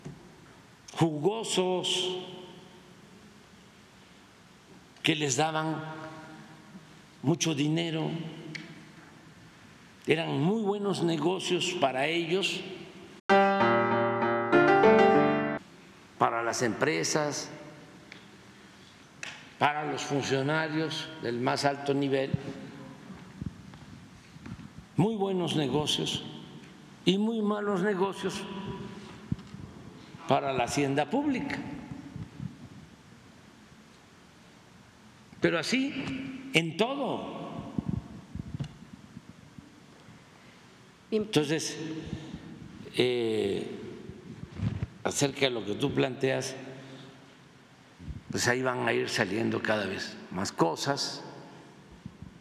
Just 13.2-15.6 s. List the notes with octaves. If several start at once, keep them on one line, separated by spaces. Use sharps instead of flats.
G3 G4
A#2
A#2
A#2
D3 F4
G4
G2 A3 A4
G4
D3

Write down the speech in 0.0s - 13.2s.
jugosos que les daban mucho dinero, eran muy buenos negocios para ellos,